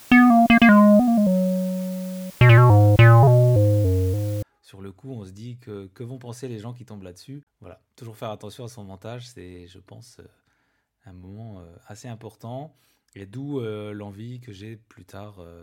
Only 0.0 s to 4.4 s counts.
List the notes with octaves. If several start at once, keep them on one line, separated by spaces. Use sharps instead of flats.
B3
A#3
A#3
A#3
G#3
B3
A#3
G#3
F#3
B2
A#2
B2
G#2
A#2
C#3
B2
G#2
F#2
G#2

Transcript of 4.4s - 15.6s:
sur le coup, on se dit que vont penser les gens qui tombent là-dessus? Voilà, toujours faire attention à son montage, c'est, je pense, euh, un moment assez important. Et d'où l'envie que j'ai plus tard